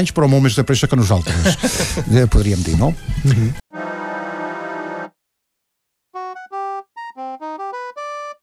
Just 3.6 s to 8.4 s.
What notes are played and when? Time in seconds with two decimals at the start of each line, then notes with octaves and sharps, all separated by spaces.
3.73 E3 F3 G3 D#4
6.15 F#4
6.35 F#5
6.52 G4
6.97 A#5
7.17 C4
7.41 D#4
7.58 G4
7.73 B4
7.97 D5